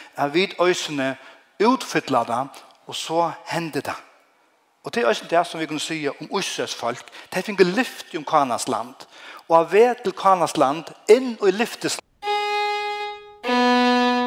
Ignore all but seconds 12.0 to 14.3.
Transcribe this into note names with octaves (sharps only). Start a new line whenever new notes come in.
G#4
B3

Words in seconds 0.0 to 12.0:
av vid øsene utfytla da, og så hender det. Og det er også det som vi kan si om Øsses folk, de fikk lyft i Kanas land. Og av ved til Kanas land, inn i lyftes